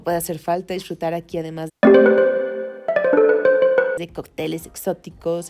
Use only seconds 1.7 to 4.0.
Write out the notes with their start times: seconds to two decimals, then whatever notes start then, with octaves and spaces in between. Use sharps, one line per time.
1.83 A3 C4 G4 D5
1.94 C5
2.06 B4
2.18 C5
2.88 E5
2.96 D5
3.04 C5
3.13 D4 A4 B4
3.29 B4
3.45 C5
3.62 C5
3.78 B4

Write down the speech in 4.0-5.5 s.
de cócteles exóticos